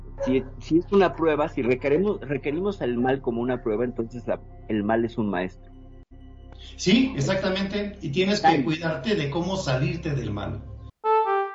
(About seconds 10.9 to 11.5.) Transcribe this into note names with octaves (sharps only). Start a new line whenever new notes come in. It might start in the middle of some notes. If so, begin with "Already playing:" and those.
A4
G4